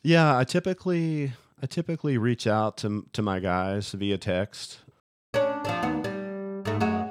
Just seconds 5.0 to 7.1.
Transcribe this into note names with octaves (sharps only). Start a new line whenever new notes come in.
C#4 D4
F3 C4 D4
D#2 B3
G3
G#2 A3
F#2 G#3 F#4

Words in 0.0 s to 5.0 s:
Yeah, I typically I typically reach out to to my guys via text.